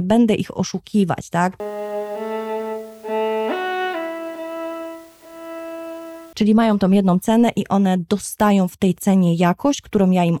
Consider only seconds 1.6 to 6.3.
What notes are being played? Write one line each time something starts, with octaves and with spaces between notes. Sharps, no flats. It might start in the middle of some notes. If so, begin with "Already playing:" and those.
Already playing: G#3
A3
A3
F#4
E4
E4
E4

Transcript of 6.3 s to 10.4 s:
Czyli mają tą jedną cenę i one dostają w tej cenie jakość, którą ja im